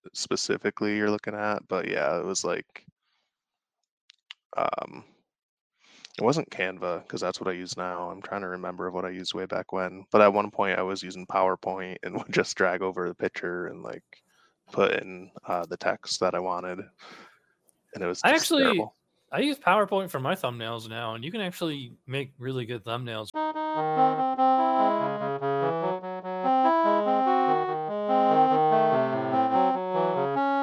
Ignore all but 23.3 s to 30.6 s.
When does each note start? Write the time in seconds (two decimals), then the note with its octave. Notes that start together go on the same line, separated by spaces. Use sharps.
23.35 D#4
23.55 D#4
23.76 D#3
23.96 C4
24.17 C4
24.37 C4
24.58 E4
24.79 G#3
25.00 C#3
25.20 C#3
25.40 C#3
25.61 E3
25.82 F#3
26.02 F#3
26.23 F#3
26.44 C4
26.64 E4
26.85 G#3
27.06 C4
27.26 F#4
27.47 D#3
27.67 D#3
27.88 G#3
28.09 C4
28.29 D#3
28.50 D#3
28.71 A3
28.91 C3
29.12 A2
29.32 C4
29.53 F#3
29.74 F#3
29.94 E3
30.15 C#3
30.35 C#4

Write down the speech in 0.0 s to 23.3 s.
specifically you're looking at. But yeah, it was like, um, it wasn't Canva because that's what I use now. I'm trying to remember what I used way back when. But at one point, I was using PowerPoint and would just drag over the picture and like put in uh, the text that I wanted, and it was. I actually- terrible. I use PowerPoint for my thumbnails now, and you can actually make really good thumbnails